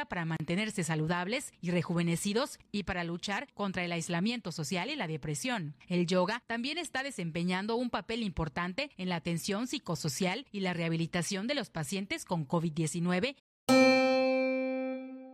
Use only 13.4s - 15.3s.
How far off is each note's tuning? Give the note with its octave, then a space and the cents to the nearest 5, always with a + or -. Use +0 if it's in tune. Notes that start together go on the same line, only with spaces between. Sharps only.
C4 -5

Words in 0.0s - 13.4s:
para mantener saludables y rejuvenecidos y para luchar contra el aislamiento social y la depresión. El yoga también está desempeñando un papel importante en la atención psicosocial y la rehabilitación de los pacientes con COVID-19